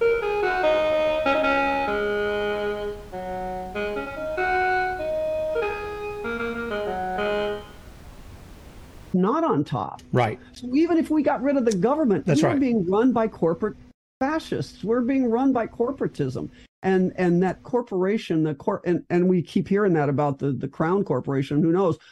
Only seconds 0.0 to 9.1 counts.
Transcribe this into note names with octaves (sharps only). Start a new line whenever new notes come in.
A#4
G#4
F#4
D#4
C#4
D#4
C#4
G#3
F#3
G#3
C#4
C#4
D#4
F#4
D#4
A#4
G#4
A#3
A#3
A#3
G#3
F#3
G#3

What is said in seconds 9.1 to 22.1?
not on top. Right. So even if we got rid of the government, That's we're right. being run by corporate fascists. We're being run by corporatism. And and that corporation, the cor- and, and we keep hearing that about the, the Crown Corporation, who knows?